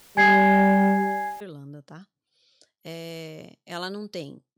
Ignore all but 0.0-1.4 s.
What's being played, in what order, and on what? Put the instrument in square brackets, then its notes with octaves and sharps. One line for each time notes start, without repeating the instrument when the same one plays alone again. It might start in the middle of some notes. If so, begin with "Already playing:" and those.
[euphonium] G3 [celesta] G#5 G#6 C7